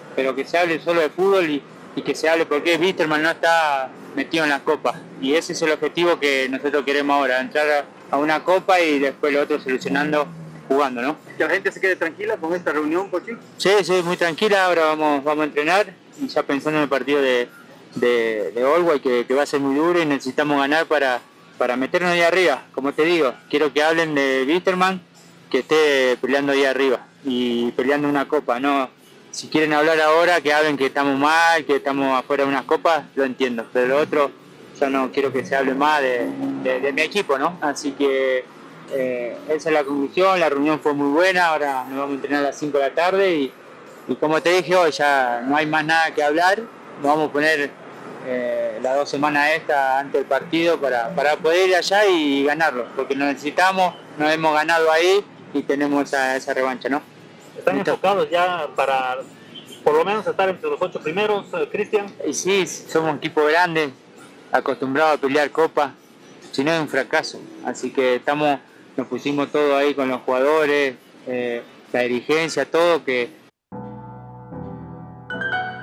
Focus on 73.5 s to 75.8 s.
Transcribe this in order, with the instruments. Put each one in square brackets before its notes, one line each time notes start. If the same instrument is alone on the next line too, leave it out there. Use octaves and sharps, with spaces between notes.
[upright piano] B1 B2 G#3
F1 E2 B2 G3
[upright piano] B2 F#3 A3 [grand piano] F#6
[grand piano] G6
F#5 F#6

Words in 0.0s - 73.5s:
pero que se hable solo de fútbol y, y que se hable porque Wisterman no está metido en las copas. Y ese es el objetivo que nosotros queremos ahora, entrar a, a una copa y después lo otro solucionando jugando, ¿no? Que la gente se quede tranquila con esta reunión, Pochi. Sí, sí, muy tranquila, ahora vamos, vamos a entrenar y ya pensando en el partido de, de, de que, que va a ser muy duro y necesitamos ganar para, para meternos ahí arriba. Como te digo, quiero que hablen de Wisterman, que esté peleando ahí arriba y peleando una copa, no si quieren hablar ahora que hablen que estamos mal, que estamos afuera de unas copas, lo entiendo, pero lo otro yo no quiero que se hable más de mi equipo, ¿no? Así que eh, esa es la conclusión, la reunión fue muy buena, ahora nos vamos a entrenar a las 5 de la tarde y, y como te dije hoy ya no hay más nada que hablar, nos vamos a poner eh, las dos semanas esta antes del partido para, para poder ir allá y ganarlo, porque lo necesitamos, nos hemos ganado ahí y tenemos esa, esa revancha, ¿no? Están enfocados ya para por lo menos estar entre los ocho primeros, eh, Cristian. Y sí, somos un equipo grande, acostumbrado a pelear copa, si no es un fracaso. Así que estamos, nos pusimos todo ahí con los jugadores, eh, la dirigencia, todo, que,